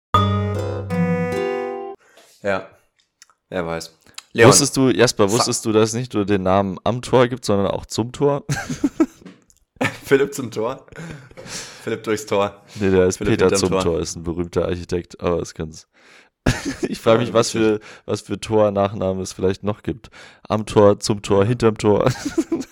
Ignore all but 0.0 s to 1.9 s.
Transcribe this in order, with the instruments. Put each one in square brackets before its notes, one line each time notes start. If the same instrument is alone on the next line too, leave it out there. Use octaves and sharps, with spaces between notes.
[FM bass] G2 [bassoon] G#3 [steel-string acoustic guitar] G#4 A#4 D5 [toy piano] D#6
[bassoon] C#2 [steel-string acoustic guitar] B4 C5
[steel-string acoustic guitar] E3 F3 [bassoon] B3
[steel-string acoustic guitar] F4 G4